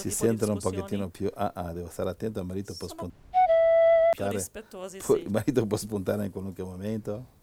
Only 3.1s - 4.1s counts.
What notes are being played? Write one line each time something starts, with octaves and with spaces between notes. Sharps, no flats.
F#5
E5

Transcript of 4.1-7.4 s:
spuntare. rispettosi, Può- sì. Il marito può spuntare in qualunque momento.